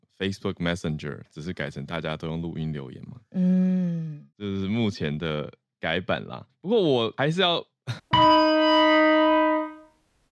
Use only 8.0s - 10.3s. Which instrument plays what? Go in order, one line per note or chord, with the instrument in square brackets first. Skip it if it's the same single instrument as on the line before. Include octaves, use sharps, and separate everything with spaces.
[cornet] D#4 [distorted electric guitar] B5